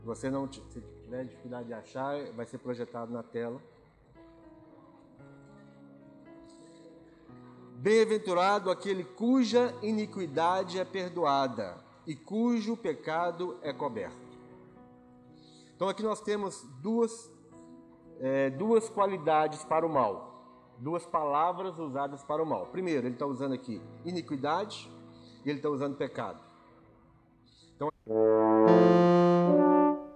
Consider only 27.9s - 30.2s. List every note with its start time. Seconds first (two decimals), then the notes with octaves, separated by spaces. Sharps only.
28.08 A2
28.67 F3
29.46 F#3 D4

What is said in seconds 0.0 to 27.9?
você não tiver dificuldade de achar, vai ser projetado na tela. Bem-aventurado aquele cuja iniquidade é perdoada e cujo pecado é coberto. Então aqui nós temos duas, é, duas qualidades para o mal, duas palavras usadas para o mal. Primeiro, ele está usando aqui iniquidade e ele está usando pecado. Então